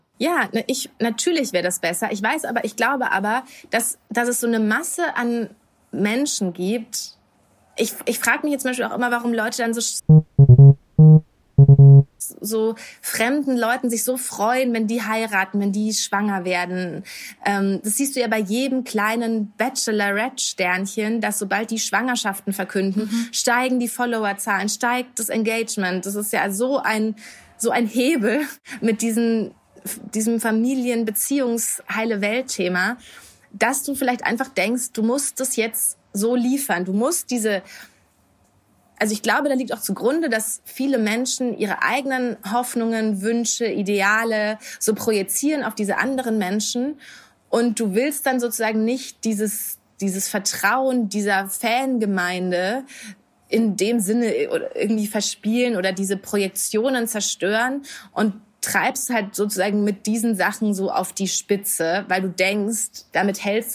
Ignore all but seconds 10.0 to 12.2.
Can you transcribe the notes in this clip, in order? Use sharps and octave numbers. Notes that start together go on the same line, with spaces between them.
D#3
C#3
B2
C#3
D#3
C#3
C#3
C#3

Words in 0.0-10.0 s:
Ja, ich natürlich wäre das besser. Ich weiß aber, ich glaube aber, dass dass es so eine Masse an Menschen gibt, ich, ich frage mich jetzt zum Beispiel auch immer, warum Leute dann so,